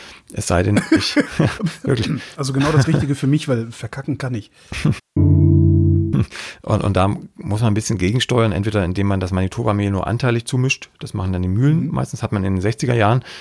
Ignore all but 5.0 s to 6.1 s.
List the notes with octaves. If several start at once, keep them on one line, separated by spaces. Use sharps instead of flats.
F#2 D3 G#3 D4 E4